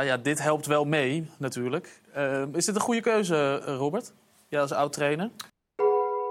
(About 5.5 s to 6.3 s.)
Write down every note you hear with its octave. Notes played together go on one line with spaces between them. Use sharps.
G#4 B4 F#5 B5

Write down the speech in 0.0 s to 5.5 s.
Ja, dit helpt wel mee, natuurlijk. Eh, is dit een goede keuze, Robert? Ja, als oud-trainer?